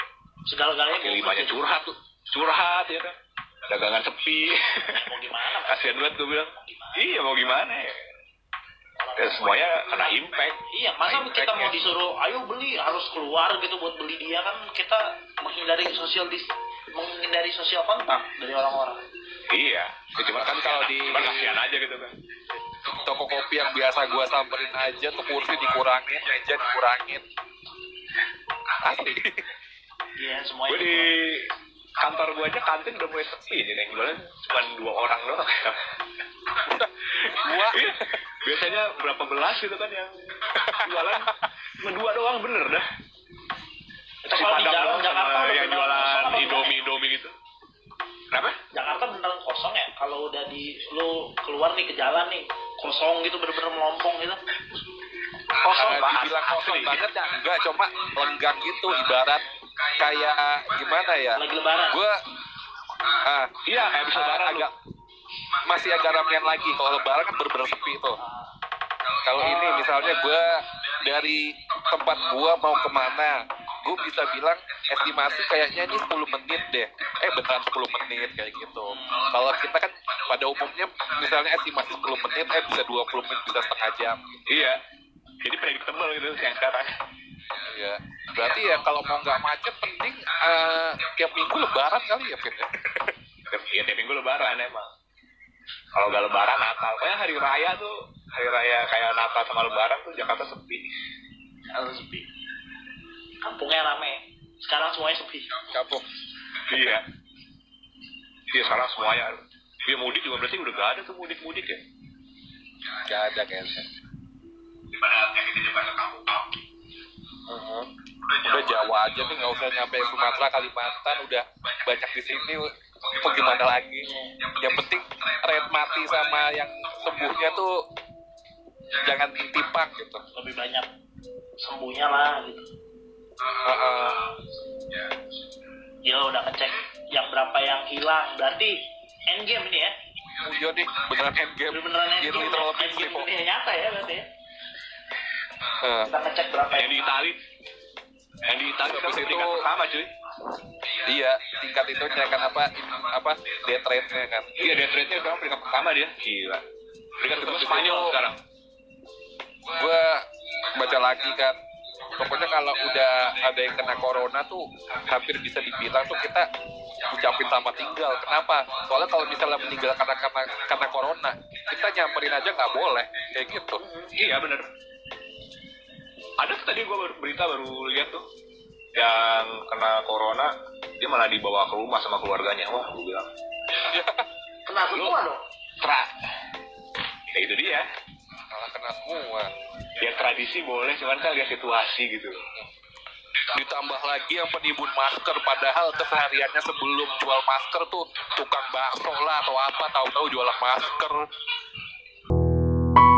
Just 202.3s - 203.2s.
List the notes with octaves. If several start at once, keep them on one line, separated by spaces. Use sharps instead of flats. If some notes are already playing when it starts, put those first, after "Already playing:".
Already playing: E2 B2
B5 C#6